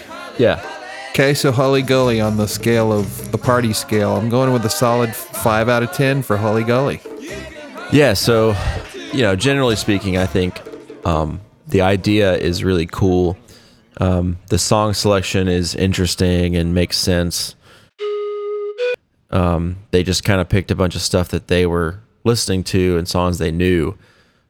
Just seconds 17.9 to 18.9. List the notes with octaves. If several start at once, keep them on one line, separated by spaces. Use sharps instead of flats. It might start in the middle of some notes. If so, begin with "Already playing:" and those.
G#4
B4